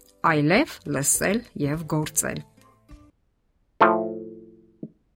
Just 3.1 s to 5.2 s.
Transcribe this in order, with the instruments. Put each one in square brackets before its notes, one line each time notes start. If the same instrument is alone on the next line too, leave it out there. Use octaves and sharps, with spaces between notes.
[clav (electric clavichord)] A2 F3 A3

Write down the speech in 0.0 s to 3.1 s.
այլև լսել եւ գործել։